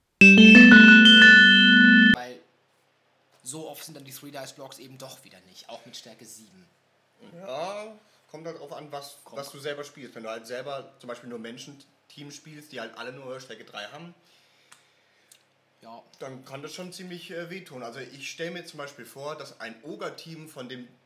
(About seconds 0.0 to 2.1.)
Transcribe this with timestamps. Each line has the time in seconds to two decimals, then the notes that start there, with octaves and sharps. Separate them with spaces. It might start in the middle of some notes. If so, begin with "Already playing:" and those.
0.21 G3 E7
0.38 A3 G7
0.55 B3 A6
0.71 A3 F#6
0.88 F#6
1.05 G7
1.22 A6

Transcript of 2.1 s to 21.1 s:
weil so oft sind dann die Three Dice Blocks eben doch wieder nicht, auch mit Stärke 7. Ja, kommt halt drauf an, was, was du selber spielst. Wenn du halt selber zum Beispiel nur Menschen-Teams spielst, die halt alle nur Stärke 3 haben, Ja, dann kann das schon ziemlich äh, wehtun. Also ich stelle mir zum Beispiel vor, dass ein Ogre-Team von dem